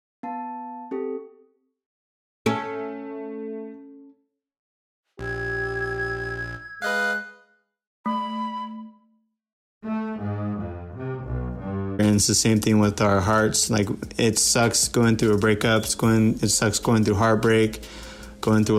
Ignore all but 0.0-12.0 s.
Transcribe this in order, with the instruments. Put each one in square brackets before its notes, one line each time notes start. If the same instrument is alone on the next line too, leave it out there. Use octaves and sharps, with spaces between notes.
[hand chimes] B3 A5
C4 G4 A4
[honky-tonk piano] A3 [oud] C#4 A4
[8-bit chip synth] A#1 [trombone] G4 [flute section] E6 G#6
[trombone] G#3 [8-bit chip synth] B4 D#5 F5 [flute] F#6
[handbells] A3 [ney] B5
[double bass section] A3
G#2
F2
C3
B1
G2